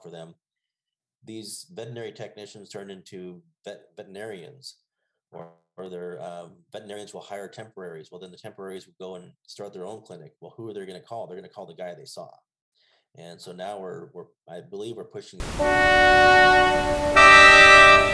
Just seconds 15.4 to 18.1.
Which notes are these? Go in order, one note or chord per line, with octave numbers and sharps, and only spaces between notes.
D4 F#4
G4 D#5 E5 D6 E6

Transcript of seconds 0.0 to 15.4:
for them these veterinary technicians turn into vet, veterinarians or, or their um, veterinarians will hire temporaries. Well, then the temporaries will go and start their own clinic. Well, who are they going to call? They're going to call the guy they saw. And so now we're, we're, I believe we're pushing